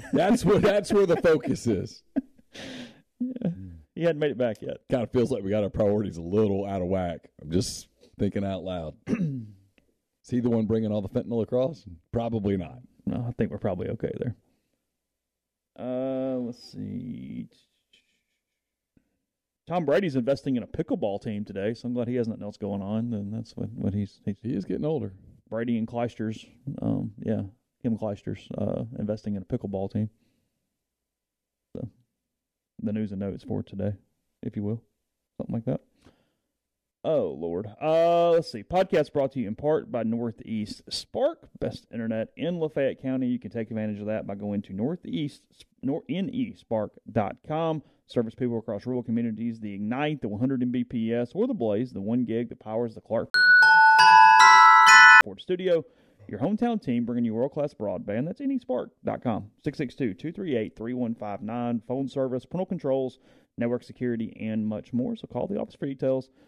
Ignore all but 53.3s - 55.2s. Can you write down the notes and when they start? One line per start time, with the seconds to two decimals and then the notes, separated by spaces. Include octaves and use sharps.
53.34 F#6
53.63 A5
53.99 A5 B5 G#6
54.39 B5 C6 E6 F6 B6
54.87 C6 F#6 A6 B6 D#7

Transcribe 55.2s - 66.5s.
Ford Studio. Your hometown team bringing you world class broadband. That's nespark.com. 662 238 3159. Phone service, parental controls, network security, and much more. So call the office for details.